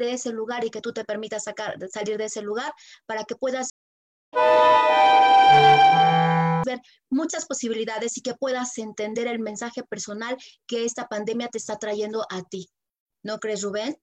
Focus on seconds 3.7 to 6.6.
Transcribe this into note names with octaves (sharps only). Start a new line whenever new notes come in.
B4 D#5 A5
G5
D3
E3